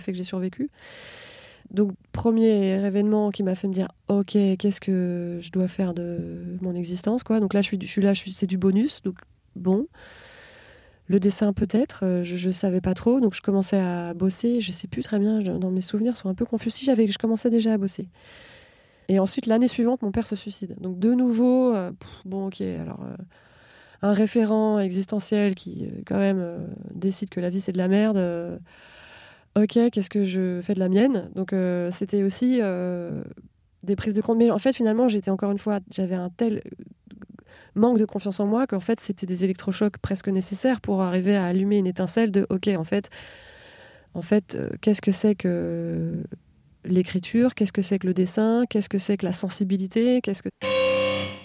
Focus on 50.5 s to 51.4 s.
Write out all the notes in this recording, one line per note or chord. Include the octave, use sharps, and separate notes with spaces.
G2 C5 C#5